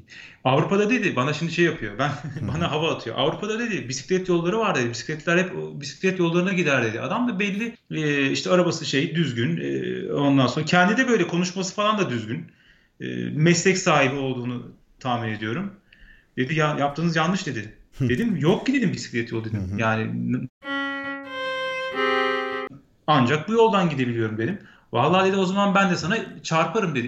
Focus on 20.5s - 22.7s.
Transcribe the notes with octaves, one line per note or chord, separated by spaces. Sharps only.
C#4
C5
C4 G4 G#4